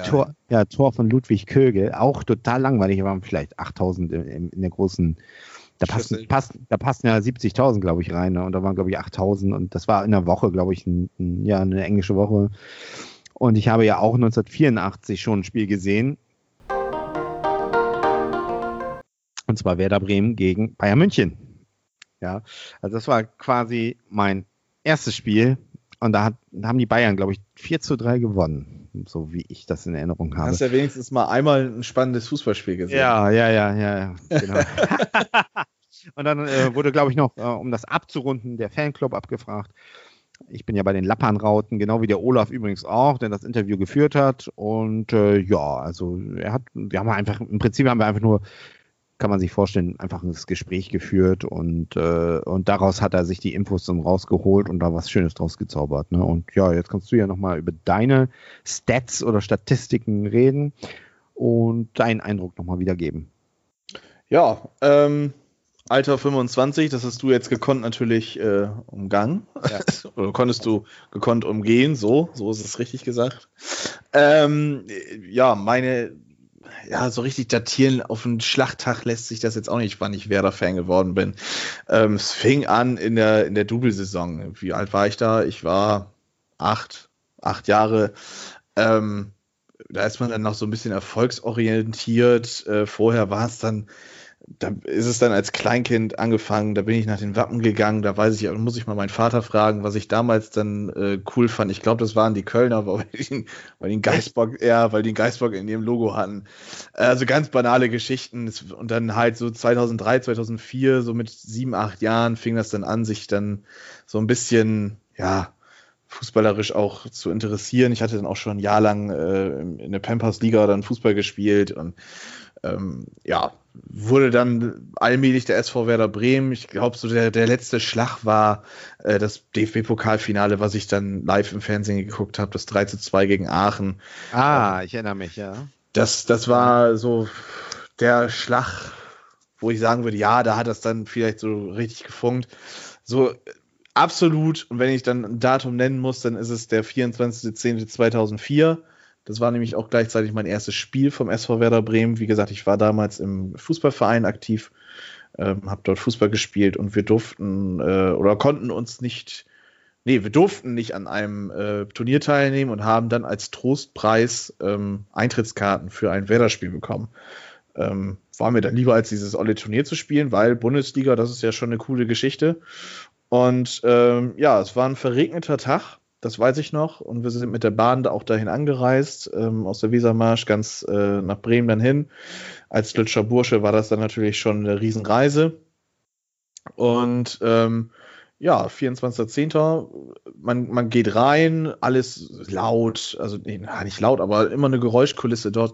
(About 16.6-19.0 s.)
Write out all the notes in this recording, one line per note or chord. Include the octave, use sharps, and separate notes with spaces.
G3 A#3 G4 C5
D#4
D#3 F4
D#4 G4
G3 A#3
F4 A#4
F4
A#2 D#4 G4
F4
F3 A#3
F4
C5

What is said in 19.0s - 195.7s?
und zwar Werder Bremen gegen Bayern München. Ja, also das war quasi mein erstes Spiel. Und da, hat, da haben die Bayern, glaube ich, 4 zu 3 gewonnen, so wie ich das in Erinnerung habe. Hast ja wenigstens mal einmal ein spannendes Fußballspiel gesehen. Ja, ja, ja, ja, ja genau. Und dann äh, wurde, glaube ich, noch, äh, um das abzurunden, der Fanclub abgefragt. Ich bin ja bei den Lappernrauten, genau wie der Olaf übrigens auch, der das Interview geführt hat. Und äh, ja, also er hat, wir haben einfach, im Prinzip haben wir einfach nur kann man sich vorstellen, einfach ein Gespräch geführt und, äh, und daraus hat er sich die Infos dann rausgeholt und da was Schönes draus gezaubert. Ne? Und ja, jetzt kannst du ja nochmal über deine Stats oder Statistiken reden und deinen Eindruck nochmal wiedergeben. Ja, ähm, Alter 25, das hast du jetzt gekonnt natürlich äh, umgangen. Ja. Oder konntest du gekonnt umgehen, so, so ist es richtig gesagt. Ähm, ja, meine ja, so richtig datieren auf einen Schlachttag lässt sich das jetzt auch nicht, wann ich Werder-Fan geworden bin. Ähm, es fing an in der, in der Double-Saison. Wie alt war ich da? Ich war acht, acht Jahre. Ähm, da ist man dann noch so ein bisschen erfolgsorientiert. Äh, vorher war es dann da ist es dann als Kleinkind angefangen, da bin ich nach den Wappen gegangen, da weiß ich, muss ich mal meinen Vater fragen, was ich damals dann äh, cool fand. Ich glaube, das waren die Kölner, weil die, weil die einen Geistbock, ja, weil die einen Geistbock in ihrem Logo hatten. Also ganz banale Geschichten. Und dann halt so 2003, 2004, so mit sieben, acht Jahren fing das dann an, sich dann so ein bisschen, ja, fußballerisch auch zu interessieren. Ich hatte dann auch schon ein Jahr lang äh, in der Pampers Liga dann Fußball gespielt und ähm, ja, wurde dann allmählich der SV Werder Bremen. Ich glaube, so der, der letzte Schlag war äh, das DFB-Pokalfinale, was ich dann live im Fernsehen geguckt habe, das 3 zu 2 gegen Aachen. Ah, ich erinnere mich, ja. Das, das war so der Schlag, wo ich sagen würde, ja, da hat das dann vielleicht so richtig gefunkt. So absolut, und wenn ich dann ein Datum nennen muss, dann ist es der 24.10.2004 das war nämlich auch gleichzeitig mein erstes Spiel vom SV Werder Bremen. Wie gesagt, ich war damals im Fußballverein aktiv, ähm, habe dort Fußball gespielt und wir durften äh, oder konnten uns nicht, nee, wir durften nicht an einem äh, Turnier teilnehmen und haben dann als Trostpreis ähm, Eintrittskarten für ein Werder-Spiel bekommen. Ähm, war mir dann lieber als dieses olle Turnier zu spielen, weil Bundesliga, das ist ja schon eine coole Geschichte. Und ähm, ja, es war ein verregneter Tag das weiß ich noch. Und wir sind mit der Bahn auch dahin angereist, ähm, aus der Wesermarsch ganz äh, nach Bremen dann hin. Als Lütscher Bursche war das dann natürlich schon eine Riesenreise. Und ähm, ja, 24.10. Man, man geht rein, alles laut, also nee, nicht laut, aber immer eine Geräuschkulisse dort